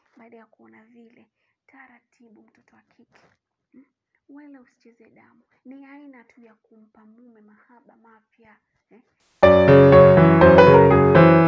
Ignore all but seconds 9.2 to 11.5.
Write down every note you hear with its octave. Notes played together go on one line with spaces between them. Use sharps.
F#2 D5
C#3
F#2 C#5
E3
F#2 C5
B4
C#3
A#4
F#2 G#4
E3 C5